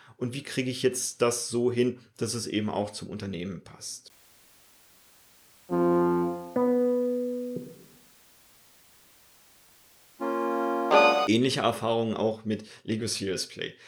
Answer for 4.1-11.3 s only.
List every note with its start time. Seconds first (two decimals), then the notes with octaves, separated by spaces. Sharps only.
5.71 F2 F3
6.56 B3
10.21 A#3 C#4 F4
10.91 F#3 G#3 D4 F#5 D#6